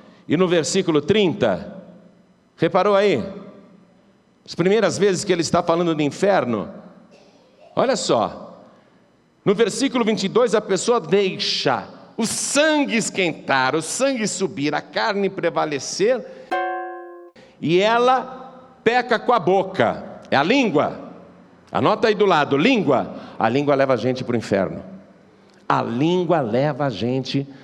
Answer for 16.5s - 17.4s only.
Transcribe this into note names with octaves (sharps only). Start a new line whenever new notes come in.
F4 C5 C#5 F#5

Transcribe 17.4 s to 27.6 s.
e ela peca com a boca, é a língua. Anota aí do lado, língua. A língua leva a gente para o inferno. A língua leva a gente